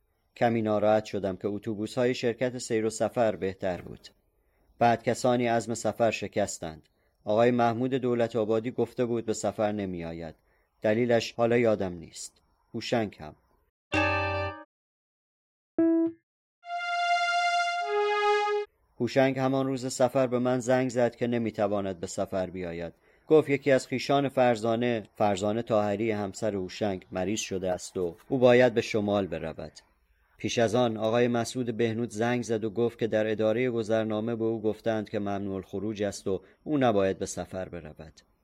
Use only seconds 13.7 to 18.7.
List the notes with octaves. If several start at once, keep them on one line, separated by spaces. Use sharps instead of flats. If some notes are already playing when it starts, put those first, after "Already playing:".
F#2 D#4 G4 C#5 D5 G#5 A5
E4
F5
G#4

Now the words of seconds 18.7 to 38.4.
هوشنگ همان روز سفر به من زنگ زد که نمی‌تواند به سفر بیاید. گفت یکی از خیشان فرزانه فرزانه تاهری همسر هوشنگ مریض شده است و او باید به شمال برود. پیش از آن آقای مسعود بهنود زنگ زد و گفت که در اداره گذرنامه به او گفتند که ممنوع الخروج است و او نباید به سفر برود.